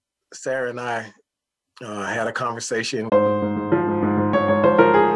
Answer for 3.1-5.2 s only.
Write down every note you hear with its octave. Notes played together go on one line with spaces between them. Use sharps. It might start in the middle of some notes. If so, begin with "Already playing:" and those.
G#2 C5
G#2
G#2
G#2
F3
G#2
G#2
G#2
G#2 C#5
G#2 C#5
F3 C5
F3 A#4
G#4